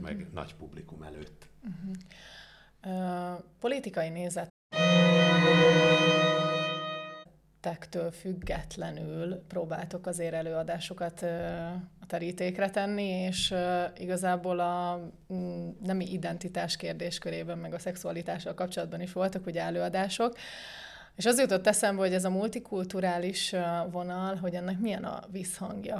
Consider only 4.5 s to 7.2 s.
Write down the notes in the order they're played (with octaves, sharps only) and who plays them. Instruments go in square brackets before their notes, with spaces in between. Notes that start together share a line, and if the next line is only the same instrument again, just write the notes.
[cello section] D#3 F3 B4 [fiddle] D#5